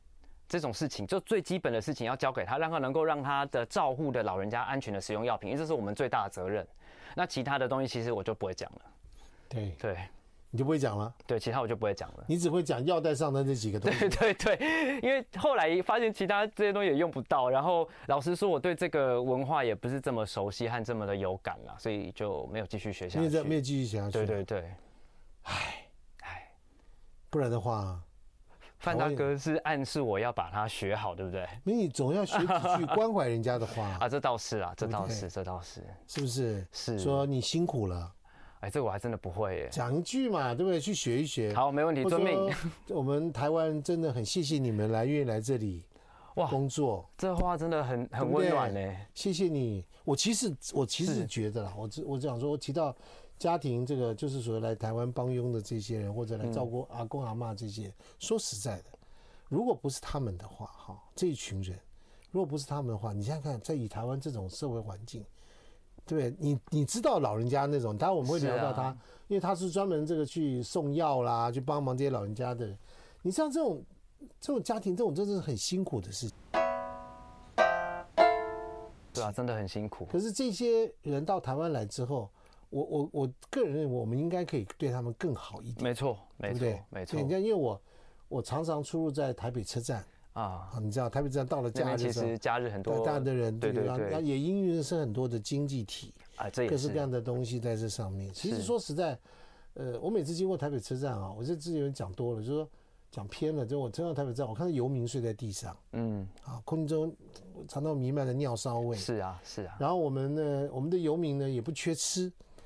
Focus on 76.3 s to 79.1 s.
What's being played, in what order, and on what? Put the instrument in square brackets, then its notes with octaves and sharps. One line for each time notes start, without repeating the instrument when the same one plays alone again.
[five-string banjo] B3 C#5 E5
F3 G4 D#5 E5 F#5
E4 F4 A4 F5